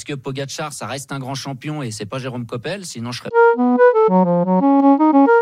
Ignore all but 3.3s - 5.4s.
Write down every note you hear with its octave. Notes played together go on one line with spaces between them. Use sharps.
A#4
B3
B4
A4
F#3
F3
F#3
C#4
C#4
D#4
C#4
A#4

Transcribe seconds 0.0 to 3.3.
que Pogacar, ça reste un grand champion et c'est pas Jérôme Coppel, sinon je serais